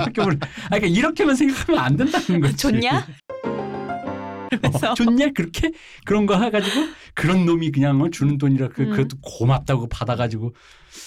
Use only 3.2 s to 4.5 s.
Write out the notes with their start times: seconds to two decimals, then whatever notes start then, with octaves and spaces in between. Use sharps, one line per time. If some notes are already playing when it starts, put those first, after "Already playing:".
3.30 C5
3.44 F2 C#3 G#3 C#4 A#4
3.58 G4
3.74 G4
3.89 F5
4.03 G2 G3 C4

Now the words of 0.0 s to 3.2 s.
학교 보내. 아 그러니까 이렇게만 생각하면 안 된다는 거지. 좋냐?